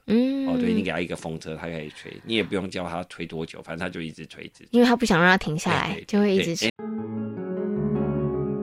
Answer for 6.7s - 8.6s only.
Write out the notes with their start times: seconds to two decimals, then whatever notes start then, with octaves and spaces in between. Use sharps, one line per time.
6.79 A3 G#4
6.98 A2 G#4
7.17 C#4
7.37 F#3
7.57 G#3
7.76 D2
7.95 C#4 F#4
8.15 C#3
8.34 G#3